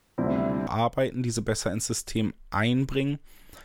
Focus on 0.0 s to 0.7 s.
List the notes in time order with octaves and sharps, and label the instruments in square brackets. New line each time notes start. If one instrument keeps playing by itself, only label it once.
[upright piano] D2 D3 G3 C4 E4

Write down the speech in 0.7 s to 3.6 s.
arbeiten, diese besser ins System einbringen.